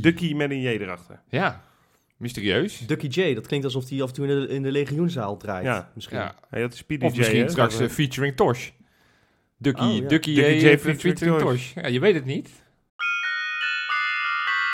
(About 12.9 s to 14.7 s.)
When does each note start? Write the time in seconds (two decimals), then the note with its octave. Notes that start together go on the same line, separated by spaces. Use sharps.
12.99 D#6 F6 C#7 D#7
13.23 F6 F#6 A#6
13.61 F#6 A6 E7 F#7
13.89 D6 D#6 F#6 C7
14.25 F6
14.47 C#6 G6 B6 F#7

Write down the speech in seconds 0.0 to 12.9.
Ducky met een J erachter. Ja, mysterieus. Ducky J, dat klinkt alsof hij af en toe in de, in de legioenzaal draait. Ja. Misschien. Ja. Hey, dat is Speedy Of J, misschien hè? straks eh, eh, featuring Tosh. Ducky, Oh, ja. Ducky, Ducky J, J featuring, featuring Tosh. Ja, je weet het niet.